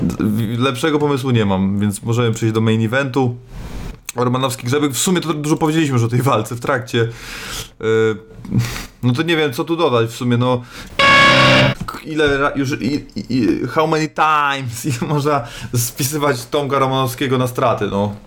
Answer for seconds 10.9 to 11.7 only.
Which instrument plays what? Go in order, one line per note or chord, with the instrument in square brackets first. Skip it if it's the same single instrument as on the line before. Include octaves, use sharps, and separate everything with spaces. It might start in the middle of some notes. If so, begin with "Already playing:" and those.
[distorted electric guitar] C2 C#5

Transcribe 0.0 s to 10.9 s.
Lepszego pomysłu nie mam, więc możemy przejść do main eventu. Romanowski Grzebek, w sumie to dużo powiedzieliśmy już o tej walce w trakcie. Yy, no to nie wiem, co tu dodać w sumie, no